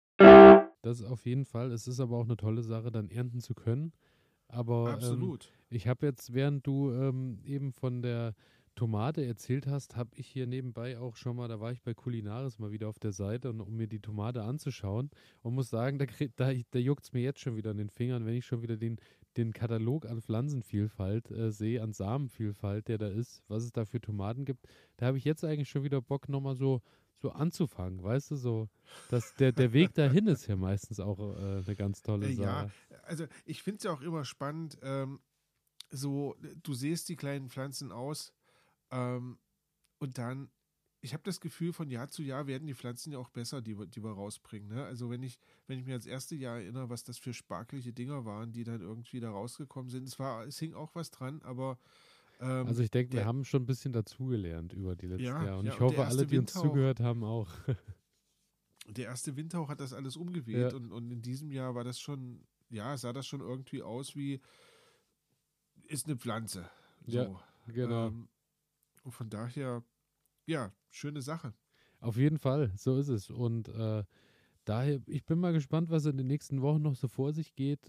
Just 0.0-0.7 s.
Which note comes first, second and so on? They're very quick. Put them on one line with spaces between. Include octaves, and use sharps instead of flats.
G3 E4 G4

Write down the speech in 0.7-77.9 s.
Das auf jeden Fall. Es ist aber auch eine tolle Sache, dann ernten zu können. Aber ähm, Absolut. ich habe jetzt, während du ähm, eben von der Tomate erzählt hast, habe ich hier nebenbei auch schon mal, da war ich bei Kulinaris mal wieder auf der Seite, und, um mir die Tomate anzuschauen und muss sagen, da, da, da juckt es mir jetzt schon wieder an den Fingern, wenn ich schon wieder den, den Katalog an Pflanzenvielfalt äh, sehe, an Samenvielfalt, der da ist, was es da für Tomaten gibt. Da habe ich jetzt eigentlich schon wieder Bock, nochmal so, so anzufangen, weißt du, so, dass der, der Weg dahin ist ja meistens auch äh, eine ganz tolle Sache. ja, also ich finde es ja auch immer spannend, ähm, so, du siehst die kleinen Pflanzen aus ähm, und dann, ich habe das Gefühl, von Jahr zu Jahr werden die Pflanzen ja auch besser, die, wir- die wir rausbringen. Ne? Also wenn ich, wenn ich mir ans erste Jahr erinnere, was das für sparkliche Dinger waren, die dann irgendwie da rausgekommen sind, es war, es hing auch was dran, aber ähm, Also ich denke, wir haben schon ein bisschen dazugelernt über die letzten Ja, Jahre. Und ja, ich und hoffe, erste alle, die uns Winter zugehört haben, auch. der erste Winterhauch hat das alles umgeweht Ja. und, und in diesem Jahr war das schon, ja, sah das schon irgendwie aus wie, ist eine Pflanze. So. Ja, genau. Ähm, und von daher, ja, schöne Sache. Auf jeden Fall, so ist es. Und äh, daher, ich bin mal gespannt, was in den nächsten Wochen noch so vor sich geht.